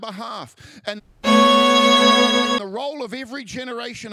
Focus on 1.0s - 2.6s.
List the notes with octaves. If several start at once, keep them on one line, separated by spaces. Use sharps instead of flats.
A3 B3 C#5 G#6